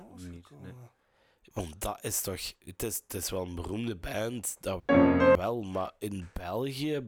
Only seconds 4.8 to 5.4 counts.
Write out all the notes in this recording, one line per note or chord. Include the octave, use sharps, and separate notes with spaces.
F2 C3 F3 A#3 C#4 C#5
C5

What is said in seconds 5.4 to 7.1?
wel. Maar in België